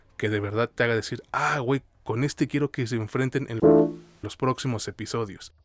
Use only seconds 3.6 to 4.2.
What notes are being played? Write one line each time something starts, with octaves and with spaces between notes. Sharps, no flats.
E3 A3 D4 F4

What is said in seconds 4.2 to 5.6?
los próximos episodios.